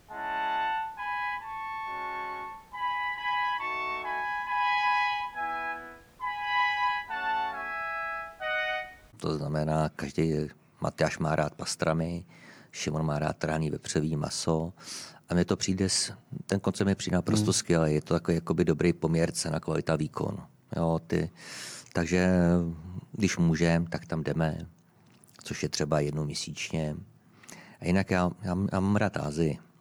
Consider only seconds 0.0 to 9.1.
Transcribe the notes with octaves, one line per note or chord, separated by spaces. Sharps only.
G#3 C#4 E4 F#5 A5
G#5 B5
A5 C#6
G#3 C#4 F#4
G#5 B5
G#5 B5
A3 D#4 F#4 A5 C#6
G#5 B5
G#5 B5
B3 E4 E5 G#5
G#5 B5
A3 C#4 F#4 F#5 A5
E5 G#5
D#5 F#5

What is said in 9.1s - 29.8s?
To znamená, každý, Matyáš má rád pastramy, Šimon má rád trhaný vepřový maso a mně to přijde, ten koncept mi přijde naprosto mm. skvělý. Je to takový jakoby dobrý poměr cena, kvalita, výkon. Jo, ty, takže když můžeme, tak tam jdeme což je třeba jednou měsíčně. A jinak já, já, já mám rád Azii,